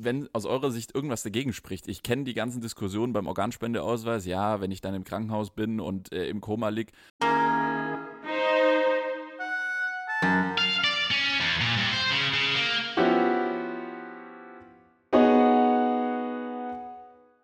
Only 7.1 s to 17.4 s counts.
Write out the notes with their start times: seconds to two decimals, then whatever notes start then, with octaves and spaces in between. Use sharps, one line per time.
7.21 D#3 A#3 C#4 E4 G#4 A#5
8.26 D#4 C5
9.40 F#5
10.08 A5
10.22 F#2
10.58 F5
10.84 D5
11.11 C#4
11.41 E2
11.61 A#2
11.77 G2
11.93 C5
12.11 C#3
12.33 C#3
12.55 A#3
12.97 F3 B3 C#4 E4 F#4 G4
15.13 B3 D#4 F#4 G#4 C#5 F#5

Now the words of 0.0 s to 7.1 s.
wenn aus eurer Sicht irgendwas dagegen spricht. Ich kenne die ganzen Diskussionen beim Organspendeausweis. Ja, wenn ich dann im Krankenhaus bin und äh, im Koma lieg